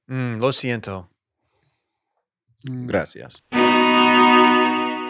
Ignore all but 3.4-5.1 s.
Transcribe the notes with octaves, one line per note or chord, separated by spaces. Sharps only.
B3 D#4 F#4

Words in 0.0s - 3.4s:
Mm, lo siento. Mm, Gracias.